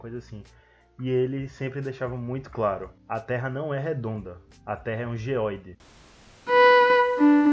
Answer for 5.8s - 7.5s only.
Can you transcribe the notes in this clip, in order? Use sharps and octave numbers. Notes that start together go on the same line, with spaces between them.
B4
D4